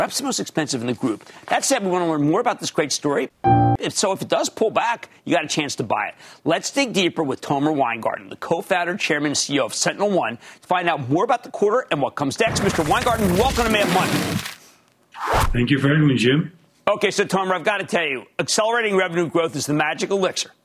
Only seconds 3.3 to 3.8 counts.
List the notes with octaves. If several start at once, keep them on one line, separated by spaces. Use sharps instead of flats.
A#1 A#2 F3 G5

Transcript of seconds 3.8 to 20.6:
If so, if it does pull back, you got a chance to buy it. Let's dig deeper with Tomer Weingarten, the co founder, chairman, and CEO of SentinelOne, to find out more about the quarter and what comes next. Mr. Weingarten, welcome to Mad Money. Thank you for having me, Jim. Okay, so Tomer, I've got to tell you, accelerating revenue growth is the magic elixir